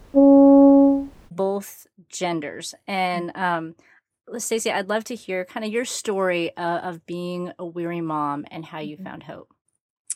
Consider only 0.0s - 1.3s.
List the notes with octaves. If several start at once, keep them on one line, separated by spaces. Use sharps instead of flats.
C#4